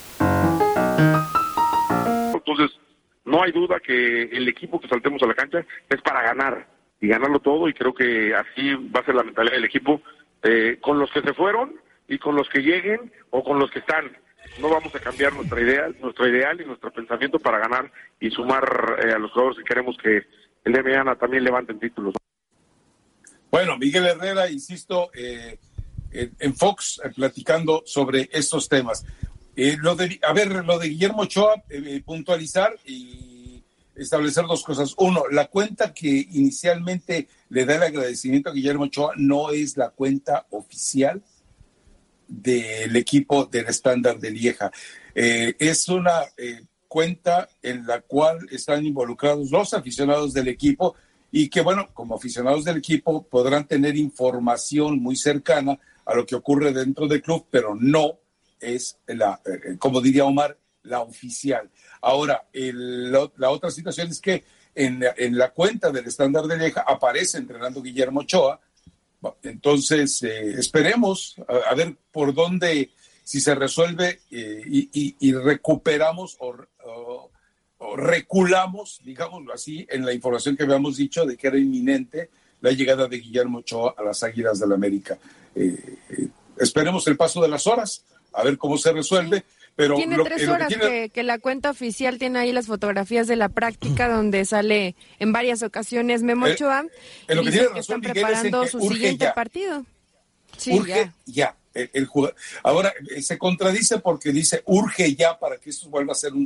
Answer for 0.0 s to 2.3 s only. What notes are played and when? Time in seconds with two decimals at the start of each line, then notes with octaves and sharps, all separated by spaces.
0.20 F#1
0.43 E3
0.60 G#4
0.76 B1
0.98 D#3
1.14 D#6
1.35 E6
1.57 A#5
1.73 A#5
1.90 A#1
2.06 A#3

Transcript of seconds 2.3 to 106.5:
Entonces, no hay duda que el equipo que saltemos a la cancha es para ganar, y ganarlo todo, y creo que así va a ser la mentalidad del equipo, eh, con los que se fueron y con los que lleguen o con los que están no vamos a cambiar nuestra idea, nuestro ideal y nuestro pensamiento para ganar y sumar eh, a los jugadores que queremos que el de mañana también levanten títulos. Bueno, Miguel Herrera, insisto, eh, en Fox eh, platicando sobre estos temas. lo de, a ver, lo de Guillermo Ochoa, puntualizar y establecer dos cosas. Uno, la cuenta que inicialmente le da el agradecimiento a Guillermo Ochoa no es la cuenta oficial del equipo del estándar de Lieja. Eh, es una eh, cuenta en la cual están involucrados los aficionados del equipo y que, bueno, como aficionados del equipo podrán tener información muy cercana a lo que ocurre dentro del club, pero no es la, eh, como diría Omar, la oficial. Ahora, la otra situación es que en, en la cuenta del estándar de Lieja aparece entrenando Guillermo Ochoa, entonces, eh, esperemos a, ver por dónde, si se resuelve eh, y, recuperamos o, reculamos, digámoslo así, en la información que habíamos dicho de que era inminente la llegada de Guillermo Ochoa a las Águilas del la América. Eh, esperemos el paso de las horas, a ver cómo se resuelve. Pero tiene tres horas que, la cuenta oficial tiene ahí las fotografías de la práctica donde sale en varias ocasiones Memo eh, Ochoa en lo que, tiene están preparando su siguiente partido. Sí, urge ya. El, Ahora, eh, se contradice porque dice urge ya para que esto vuelva a ser un